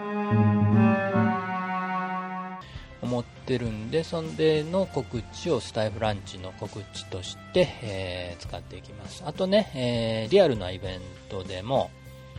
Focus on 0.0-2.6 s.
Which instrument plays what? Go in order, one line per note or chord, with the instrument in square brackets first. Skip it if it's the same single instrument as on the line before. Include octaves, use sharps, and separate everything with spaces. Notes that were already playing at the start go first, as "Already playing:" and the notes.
Already playing: [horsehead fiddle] G#3
[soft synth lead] A2
G#2
G#2
[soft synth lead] A2 [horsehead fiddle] G3
[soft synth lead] A2 [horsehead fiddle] F#3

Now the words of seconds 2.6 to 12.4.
思ってるんで、そんでの告知をスタイフランチの告知として、えー、使っていきます。あとね、えー、リアルなイベントでも、